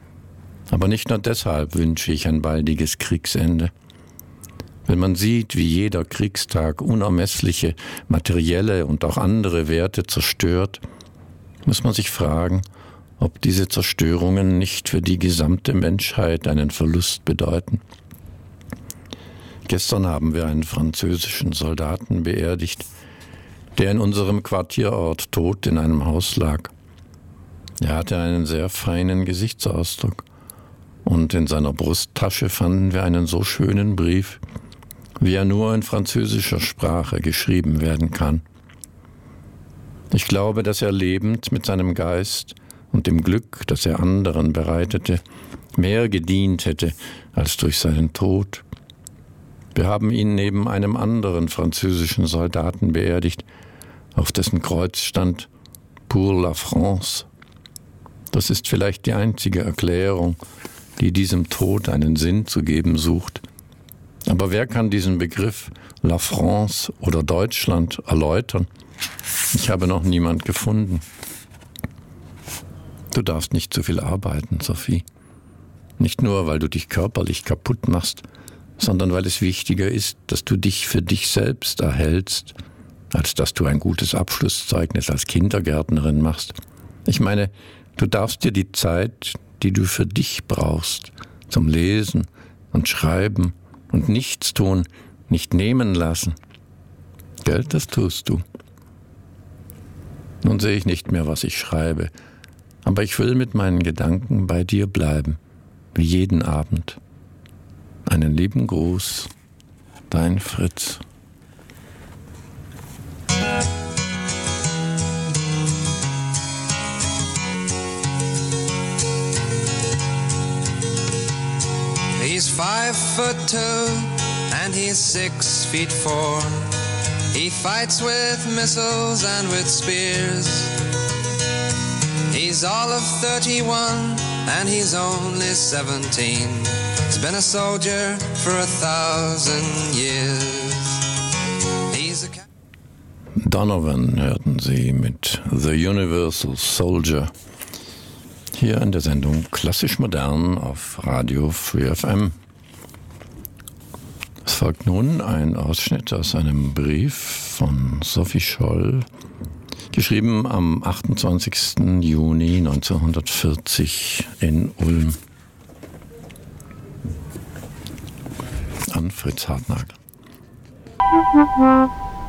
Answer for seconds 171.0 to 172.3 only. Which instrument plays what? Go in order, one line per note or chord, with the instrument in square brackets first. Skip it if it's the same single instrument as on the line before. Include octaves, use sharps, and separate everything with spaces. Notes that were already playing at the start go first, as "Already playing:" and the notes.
Already playing: [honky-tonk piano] G5 B5
[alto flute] E4
D4
C4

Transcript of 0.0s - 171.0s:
Aber nicht nur deshalb wünsche ich ein baldiges Kriegsende. Wenn man sieht, wie jeder Kriegstag unermessliche materielle und auch andere Werte zerstört, muss man sich fragen, ob diese Zerstörungen nicht für die gesamte Menschheit einen Verlust bedeuten. Gestern haben wir einen französischen Soldaten beerdigt, der in unserem Quartierort tot in einem Haus lag. Er hatte einen sehr feinen Gesichtsausdruck, und in seiner Brusttasche fanden wir einen so schönen Brief, wie er nur in französischer Sprache geschrieben werden kann. Ich glaube, dass er lebend mit seinem Geist und dem Glück, das er anderen bereitete, mehr gedient hätte als durch seinen Tod. Wir haben ihn neben einem anderen französischen Soldaten beerdigt, auf dessen Kreuz stand Pour la France. Das ist vielleicht die einzige Erklärung, die diesem Tod einen Sinn zu geben sucht. Aber wer kann diesen Begriff La France oder Deutschland erläutern? Ich habe noch niemand gefunden. Du darfst nicht zu viel arbeiten, Sophie. Nicht nur, weil du dich körperlich kaputt machst, sondern weil es wichtiger ist, dass du dich für dich selbst erhältst, als dass du ein gutes Abschlusszeugnis als Kindergärtnerin machst. Ich meine, du darfst dir die Zeit, die du für dich brauchst, zum Lesen und Schreiben und Nichtstun nicht nehmen lassen. Geld, das tust du. Nun sehe ich nicht mehr, was ich schreibe, aber ich will mit meinen Gedanken bei dir bleiben, wie jeden Abend. Einen lieben Gruß, dein Fritz. Foot two and he's six feet four. He fights with missiles and with spears. He's all of 31 and he's only 17. He's been a soldier for a thousand years. He's a Donovan hörten Sie mit The Universal Soldier. Hier in der Sendung Klassisch Modern auf Radio Free FM. Es folgt nun ein Ausschnitt aus einem Brief von Sophie Scholl, geschrieben am 28. Juni 1940 in Ulm an Fritz Hartnagel.